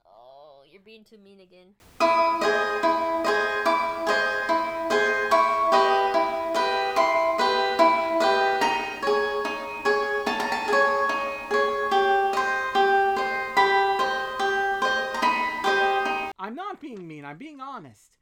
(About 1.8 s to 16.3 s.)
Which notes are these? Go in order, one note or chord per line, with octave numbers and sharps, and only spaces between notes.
E4 D#6
G#4 C5 D#5
E4
G#4 C5 D#5
E4 D6
G#4 C5 D#5
E4
G#4 C5 D#5
E4 C#6
G4 B4 D#5
E4
G4 B4 D#5
E4 C6
G4 B4 D#5
E4
G4 B4 D#5
D#4 A#5
G#4 C#5
D#4
G#4 C#5
D#4 A5
A#5
A5
G#4 C#5
D#4
G#4 C#5
G4
C5 D#5
G4
C5 D#5
G4 B5
C5 D#5
G4
C5 D#5
A#5
D#4 B5
G4 C5 D#5
D#4